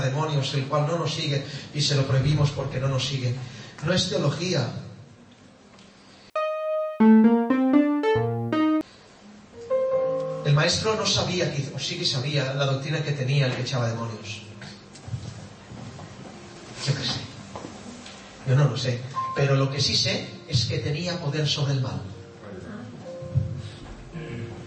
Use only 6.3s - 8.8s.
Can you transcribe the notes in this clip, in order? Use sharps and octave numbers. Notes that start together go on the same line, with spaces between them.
D#5
A3
A#3
C4
D4
A4
A#2
D#4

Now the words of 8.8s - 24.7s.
El maestro no sabía, o sí que sabía la doctrina que tenía el que echaba demonios. Yo qué sé. Yo no lo sé. Pero lo que sí sé es que tenía poder sobre el mal.